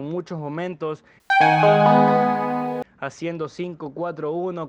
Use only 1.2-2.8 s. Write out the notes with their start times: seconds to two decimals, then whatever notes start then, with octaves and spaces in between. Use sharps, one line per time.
1.30 G5
1.40 D#3 F#5 G#5
1.63 G#3
1.86 B3
2.08 B3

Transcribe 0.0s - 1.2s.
en muchos momentos,